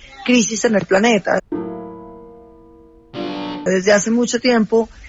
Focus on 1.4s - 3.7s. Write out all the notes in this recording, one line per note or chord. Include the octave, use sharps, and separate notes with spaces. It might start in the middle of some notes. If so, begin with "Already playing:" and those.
A2 F#3 A#3 E4
D3 F#3 G3 B3 D4 F4